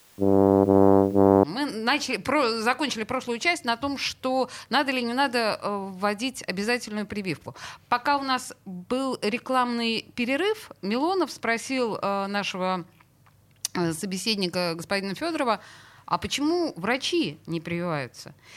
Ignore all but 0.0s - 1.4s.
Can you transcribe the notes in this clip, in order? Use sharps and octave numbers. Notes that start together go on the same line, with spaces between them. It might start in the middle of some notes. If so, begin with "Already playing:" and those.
G2
G2
G2